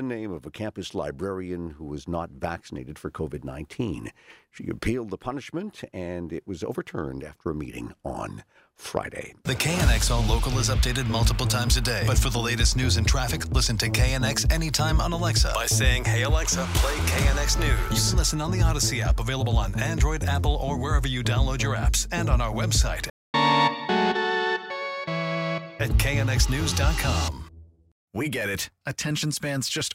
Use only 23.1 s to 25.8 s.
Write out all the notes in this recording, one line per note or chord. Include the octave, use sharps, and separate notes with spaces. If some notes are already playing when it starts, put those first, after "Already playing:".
D3 A#3 C#4 A5 A#5 C#6
F#3 G#3 A3 F#4
F#4 A4
C#5
E3 C#5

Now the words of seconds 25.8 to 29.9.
at knxnews.com. We get it. Attention spans just